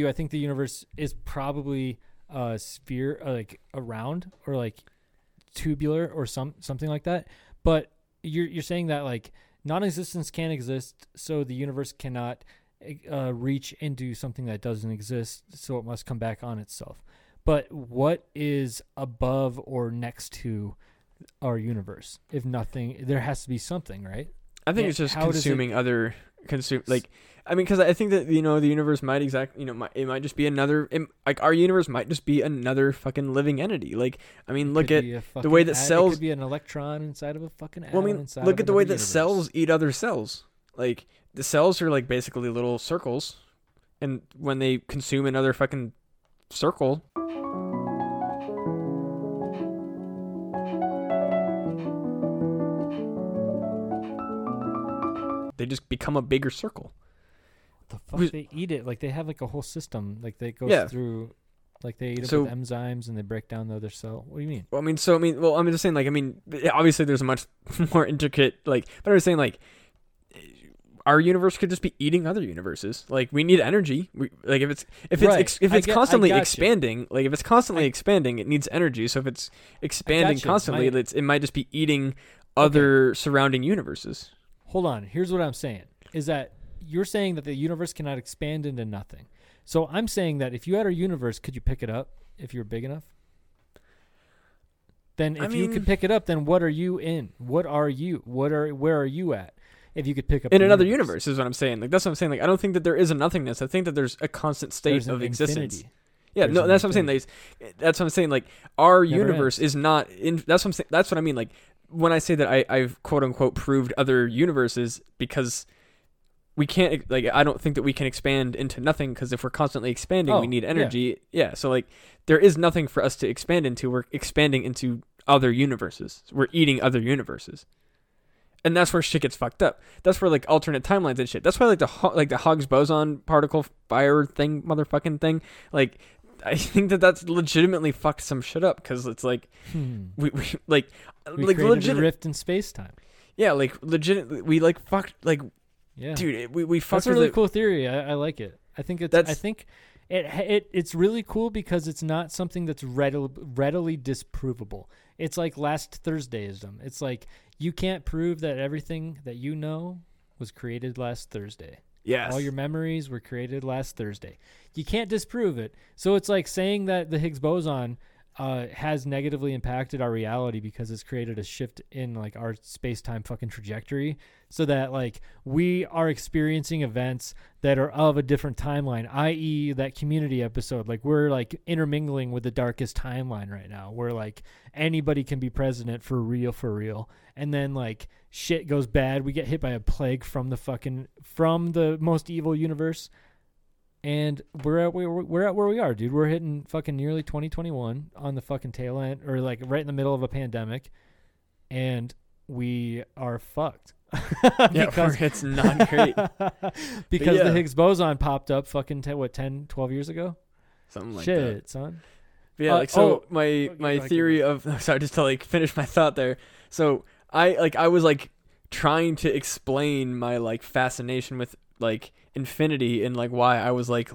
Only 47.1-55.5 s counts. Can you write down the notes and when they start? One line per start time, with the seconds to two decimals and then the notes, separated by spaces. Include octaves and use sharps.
47.16 E4 D6
47.35 C#4
47.44 C#6
47.53 F#3
47.72 B2 B5
47.87 G#5
47.91 E4
48.00 G#5
48.10 C#4
48.21 F#5
48.28 C#4 G#5
48.48 G#3
48.57 B5
48.66 E3
48.85 C#3
49.04 C#4
49.23 G#3
49.41 F#3 G#5
49.60 E4
49.78 C#4
49.97 F#3
50.16 F#3
50.35 E4
50.53 F#3 G#5
50.72 E4
50.82 F#5
50.91 C#4
51.10 F#3 E5
51.21 D5
51.28 F#3 E5
51.47 E4
51.66 E3
51.85 D4
52.04 B3
52.22 E3 D5
52.41 E3
52.60 D4
52.79 D4
52.97 A3
53.17 F#3
53.34 A2 C#5
53.48 D5
53.54 D4
53.62 E5
53.72 A3
53.91 E4 F#5
54.09 C#4
54.19 E6
54.29 A3
54.47 B2 D6
54.61 E4 E6
54.75 D6
54.84 C#4 E6
55.02 E4 D6
55.16 E6
55.22 C#4
55.30 D6